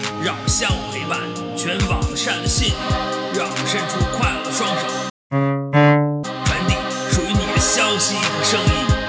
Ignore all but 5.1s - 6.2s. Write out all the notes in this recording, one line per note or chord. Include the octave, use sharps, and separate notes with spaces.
C#3
D3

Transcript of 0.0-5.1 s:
让我们相互陪伴，全网善的信，让我们伸出快乐双手，